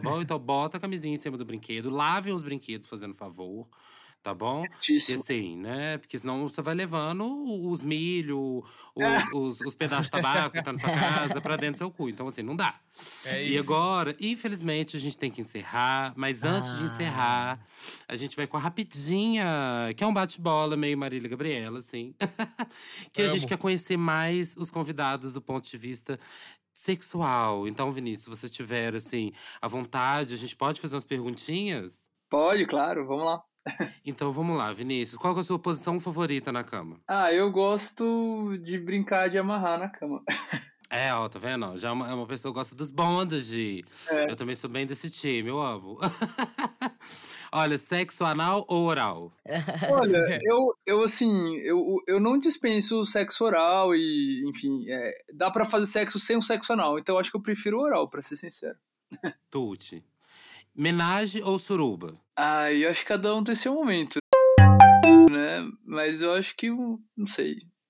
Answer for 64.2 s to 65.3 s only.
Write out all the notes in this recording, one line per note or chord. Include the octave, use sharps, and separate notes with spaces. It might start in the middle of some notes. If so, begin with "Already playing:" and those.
C5
G2
G5
E4